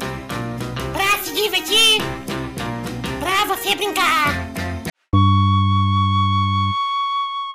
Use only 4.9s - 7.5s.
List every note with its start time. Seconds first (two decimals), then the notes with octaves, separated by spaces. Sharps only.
5.13 G2 C#6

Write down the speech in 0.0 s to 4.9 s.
Você brincar.